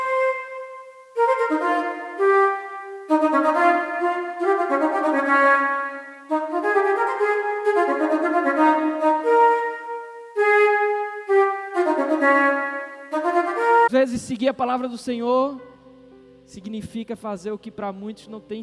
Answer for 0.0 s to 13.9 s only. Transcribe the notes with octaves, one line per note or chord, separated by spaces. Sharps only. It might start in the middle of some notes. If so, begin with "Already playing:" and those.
Already playing: C5
A#4
C5
A#4
D#4
F4
G4
D#4
D#4
C#4
D#4
F4
F4
F4
G4
F4
C#4
D#4
G4
D#4
C#4
C#4
D#4
F4
G#4
G4
G4
A#4
C5
G#4
G#4
F4
C#4
D#4
D#4
F4
F4
C#4
D#4
D#4
A#4
G#4
G4
F4
D#4
C#4
D#4
C#4
D#4
F4
F4
G4
A#4